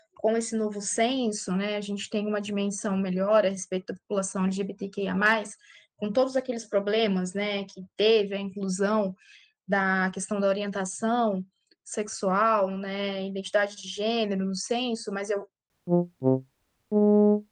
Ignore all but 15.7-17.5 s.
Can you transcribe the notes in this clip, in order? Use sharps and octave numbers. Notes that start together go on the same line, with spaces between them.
F3
C3
G#3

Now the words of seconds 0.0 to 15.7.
com esse novo censo, né, a gente tenha uma dimensão melhor a respeito da população LGBTQIA+, com todos aqueles problemas, né, que teve a inclusão da questão da orientação sexual, né, identidade de gênero no censo, mas eu